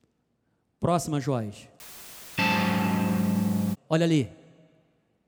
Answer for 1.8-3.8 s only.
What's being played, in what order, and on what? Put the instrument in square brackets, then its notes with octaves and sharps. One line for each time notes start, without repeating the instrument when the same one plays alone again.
[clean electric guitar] G#2 F#3 C#4 C5 A5